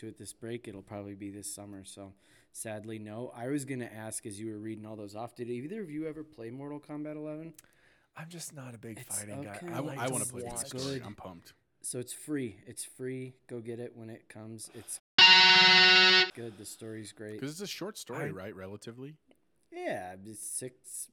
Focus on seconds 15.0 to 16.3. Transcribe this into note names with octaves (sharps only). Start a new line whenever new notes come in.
F#4 A#5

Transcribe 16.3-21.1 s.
good. The story's great. because it's a short story, I- right? Relatively. Yeah, six,